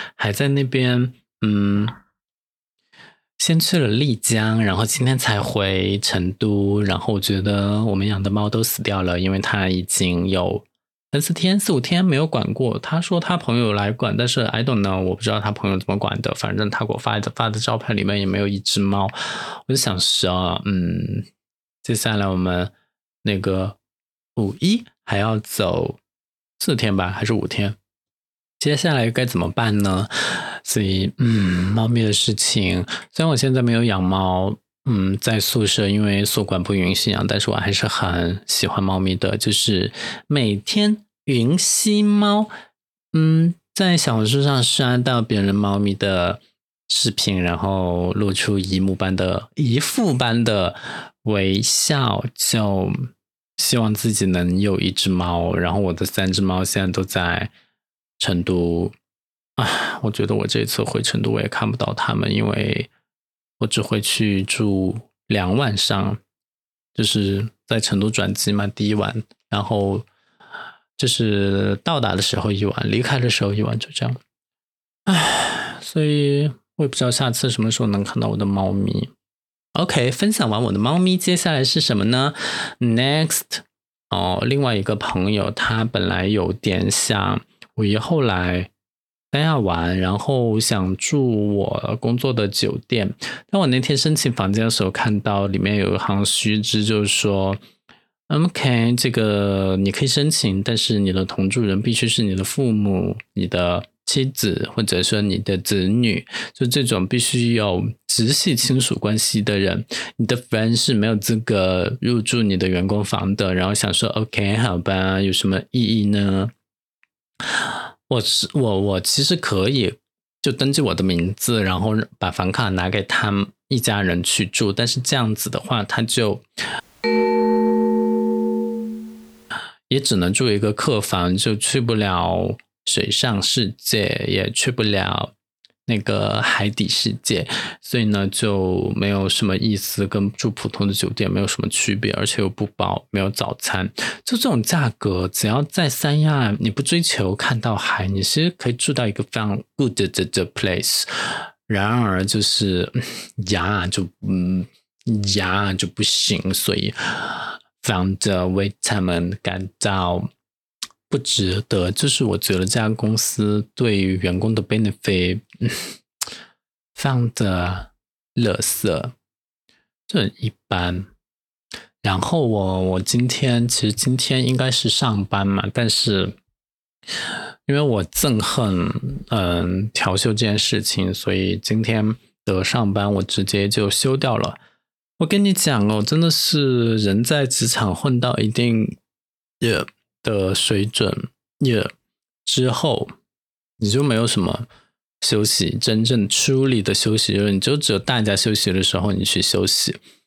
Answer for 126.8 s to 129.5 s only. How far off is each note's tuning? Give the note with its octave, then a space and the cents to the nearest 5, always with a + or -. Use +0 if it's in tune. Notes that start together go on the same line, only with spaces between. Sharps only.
A3 +0 F#4 +20 A#4 +10